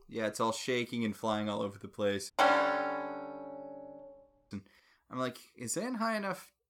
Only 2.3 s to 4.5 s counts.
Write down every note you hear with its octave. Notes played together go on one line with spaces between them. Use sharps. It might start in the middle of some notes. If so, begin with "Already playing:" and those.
D3 G3 C#4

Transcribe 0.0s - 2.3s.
Yeah, it's all shaking and flying all over the place.